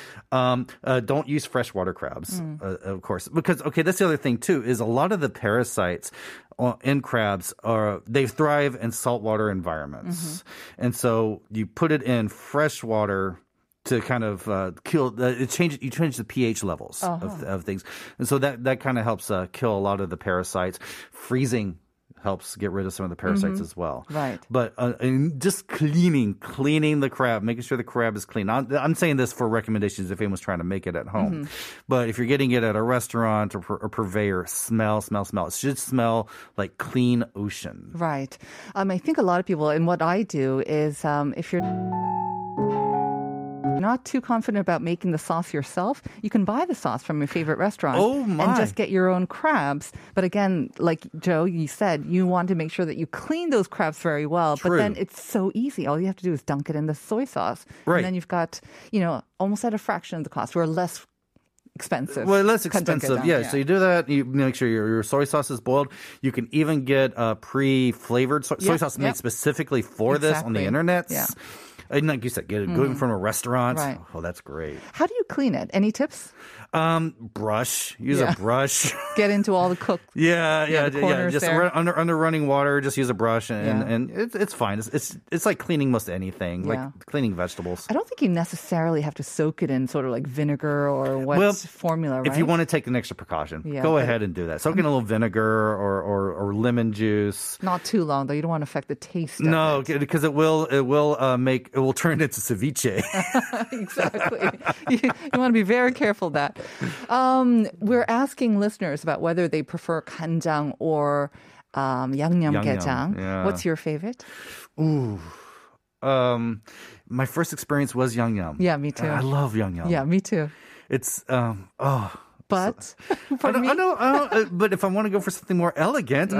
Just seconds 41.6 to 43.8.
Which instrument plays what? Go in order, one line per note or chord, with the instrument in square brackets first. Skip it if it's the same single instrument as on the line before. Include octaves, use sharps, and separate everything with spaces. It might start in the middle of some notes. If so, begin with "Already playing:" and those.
Already playing: [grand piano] A2 F#3 A3 [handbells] F#5
[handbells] A5
G#5
[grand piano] C#3 G#3 C#4 [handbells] A5
[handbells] G#5
F#5
[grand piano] C#3 [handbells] F#5